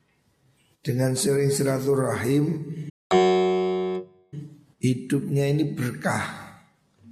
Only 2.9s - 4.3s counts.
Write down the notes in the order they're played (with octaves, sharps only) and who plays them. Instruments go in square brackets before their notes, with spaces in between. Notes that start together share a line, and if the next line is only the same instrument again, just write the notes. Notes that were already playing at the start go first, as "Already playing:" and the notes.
[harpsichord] F#2